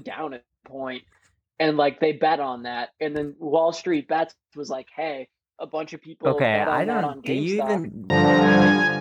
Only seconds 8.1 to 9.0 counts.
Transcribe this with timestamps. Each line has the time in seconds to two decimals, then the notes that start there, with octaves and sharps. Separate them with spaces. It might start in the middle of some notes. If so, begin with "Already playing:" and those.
Already playing: G2 D3 F3 A#5
8.38 G#5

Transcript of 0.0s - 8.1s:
down at a point, and like they bet on that, and then Wall Street bets was like, hey, a bunch of people. Okay, bet on I that on don't. Do you even?